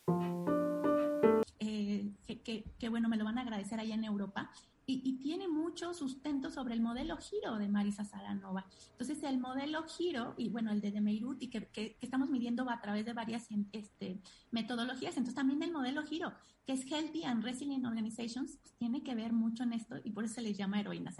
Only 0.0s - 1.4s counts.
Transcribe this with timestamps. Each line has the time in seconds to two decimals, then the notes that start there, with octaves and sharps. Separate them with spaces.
0.08 F3
0.47 D4
0.84 D4
1.23 A3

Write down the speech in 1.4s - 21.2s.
eh, que, que, bueno, me lo van a agradecer allá en Europa, y, tiene mucho sustento sobre el modelo giro de Marisa Saranova. Entonces, el modelo giro, y bueno, el de Demeirut, y que, que, estamos midiendo a través de varias este, metodologías, entonces también el modelo giro, que es Healthy and Resilient Organizations, pues, tiene que ver mucho en esto y por eso se les llama heroínas.